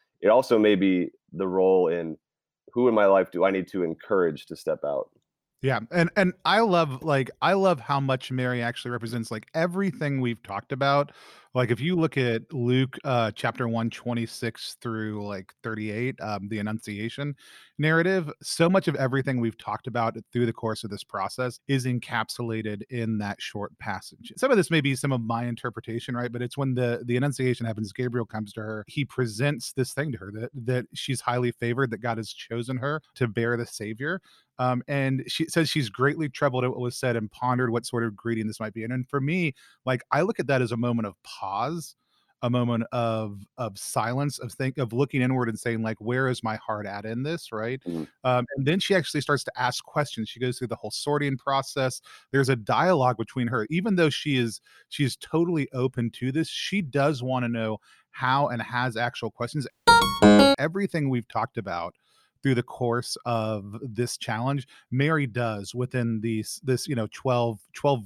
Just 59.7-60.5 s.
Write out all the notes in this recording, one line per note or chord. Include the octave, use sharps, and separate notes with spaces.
A#4
C#6
G#2
C#4